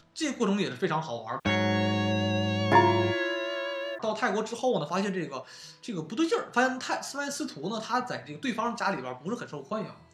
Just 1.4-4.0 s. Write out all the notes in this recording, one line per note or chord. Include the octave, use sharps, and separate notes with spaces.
G#2 F#3 C#5
C#3 E4 F4 A#5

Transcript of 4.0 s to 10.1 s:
到泰国之后呢，发现这个这个不对劲儿，发现泰发现司徒呢，他在这个对方家里边不是很受欢迎，对